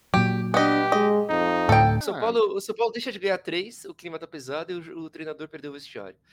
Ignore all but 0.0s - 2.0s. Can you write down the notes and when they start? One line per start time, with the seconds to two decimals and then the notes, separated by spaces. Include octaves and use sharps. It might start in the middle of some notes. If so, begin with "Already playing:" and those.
0.14 A#2 F#3 G4
0.54 B3 D4 G4 D#5
0.92 G#3 D#5
1.30 F2 D#4
1.69 D2 A2 A4 G5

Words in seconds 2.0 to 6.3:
São Paulo, o São Paulo deixa de ganhar três, o clima tá pesado e o, o treinador perdeu o vestiário.